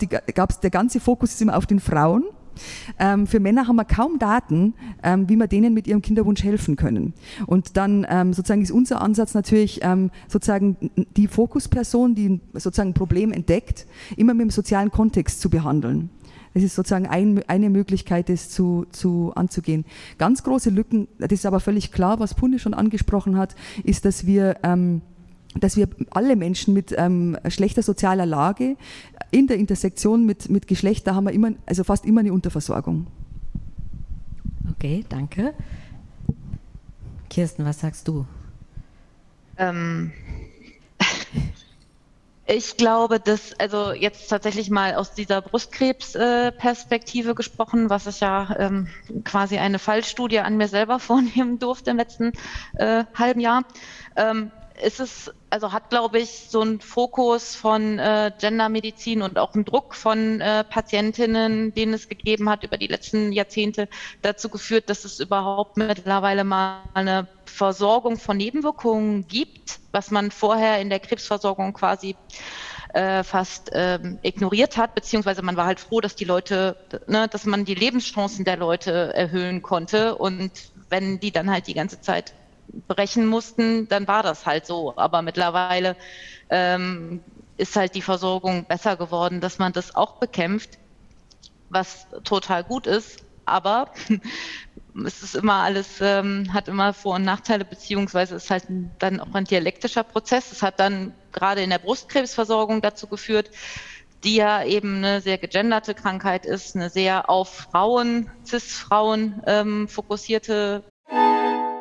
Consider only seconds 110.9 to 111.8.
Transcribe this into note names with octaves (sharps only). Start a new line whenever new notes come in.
B3 D#4 G#4 A5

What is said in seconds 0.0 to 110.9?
die, gab's, der ganze Fokus ist immer auf den Frauen ähm, für Männer haben wir kaum Daten, ähm, wie wir denen mit ihrem Kinderwunsch helfen können. Und dann ähm, sozusagen ist unser Ansatz natürlich ähm, sozusagen die Fokusperson, die sozusagen ein Problem entdeckt, immer mit dem sozialen Kontext zu behandeln. Das ist sozusagen ein, eine Möglichkeit, das zu, zu anzugehen. Ganz große Lücken, das ist aber völlig klar, was Punde schon angesprochen hat, ist, dass wir ähm, dass wir alle Menschen mit ähm, schlechter sozialer Lage in der Intersektion mit, mit Geschlecht, da haben wir immer, also fast immer eine Unterversorgung. Okay, danke. Kirsten, was sagst du? Ähm, ich glaube, dass, also jetzt tatsächlich mal aus dieser Brustkrebsperspektive äh, gesprochen, was ich ja ähm, quasi eine Fallstudie an mir selber vornehmen durfte im letzten äh, halben Jahr. Ähm, ist es, also hat, glaube ich, so ein Fokus von äh, Gendermedizin und auch ein Druck von äh, Patientinnen, den es gegeben hat über die letzten Jahrzehnte, dazu geführt, dass es überhaupt mittlerweile mal eine Versorgung von Nebenwirkungen gibt, was man vorher in der Krebsversorgung quasi äh, fast ähm, ignoriert hat, beziehungsweise man war halt froh, dass die Leute, ne, dass man die Lebenschancen der Leute erhöhen konnte. Und wenn die dann halt die ganze Zeit brechen mussten, dann war das halt so. Aber mittlerweile ähm, ist halt die Versorgung besser geworden, dass man das auch bekämpft, was total gut ist. Aber es ist immer alles, ähm, hat immer Vor- und Nachteile, beziehungsweise ist halt dann auch ein dialektischer Prozess. Es hat dann gerade in der Brustkrebsversorgung dazu geführt, die ja eben eine sehr gegenderte Krankheit ist, eine sehr auf Frauen, Cis-Frauen ähm, fokussierte